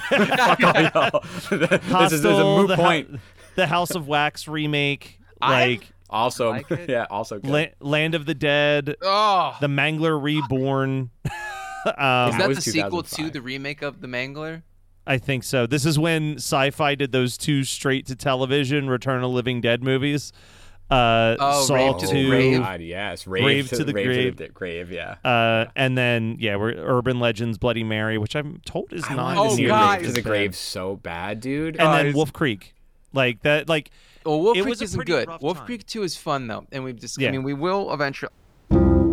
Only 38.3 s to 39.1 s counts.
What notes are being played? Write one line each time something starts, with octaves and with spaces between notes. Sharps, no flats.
C2 F2 F3 E4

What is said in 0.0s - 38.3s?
Fuck all y'all. this, Hostel, is, this is a moot the, point. the House of Wax remake, I- like Also, like yeah, also good. La- Land of the Dead, oh The Mangler Reborn. um, is that was the sequel to the remake of the mangler I think so. This is when Sci-Fi did those two straight-to-television Return of Living Dead movies. Uh, Oh, Saw Rave to the two, Grave. God, yes. Rave, Rave to, to the rave grave. To the grave, yeah. Uh, and then yeah, we're Urban Legends, Bloody Mary, which I'm told is not. Oh, God. Rave to the grave so bad, dude. and Oh, then Wolf Creek, like that, like Well, Wolf It Creek was isn't good. Wolf time. Creek Two is fun though, and we've just. Yeah. I mean, we will eventually.